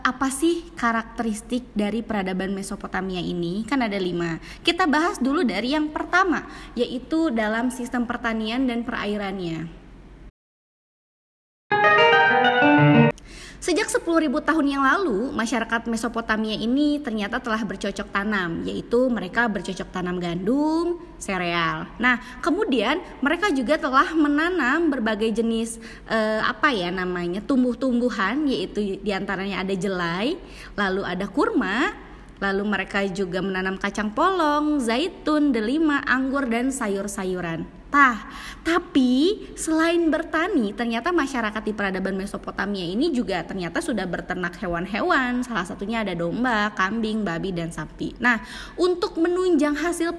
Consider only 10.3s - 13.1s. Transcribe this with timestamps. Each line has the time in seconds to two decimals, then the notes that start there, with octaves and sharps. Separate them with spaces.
11.72 G#4
11.84 D#5
11.98 A#4
12.13 G5
12.30 B3
12.44 F#5
12.62 D4
12.78 D3
12.94 A#3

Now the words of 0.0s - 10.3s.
apa sih karakteristik dari peradaban Mesopotamia ini? Kan ada lima. Kita bahas dulu dari yang pertama, yaitu dalam sistem pertanian dan perairannya.